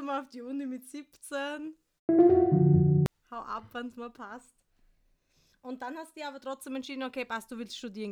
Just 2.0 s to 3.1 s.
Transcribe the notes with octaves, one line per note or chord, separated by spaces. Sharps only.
E4
F4
F2 F#4
D3 F3
F2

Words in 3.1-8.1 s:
hau ab, wenn es mir passt. Und dann hast du dir aber trotzdem entschieden, okay, passt, du willst studieren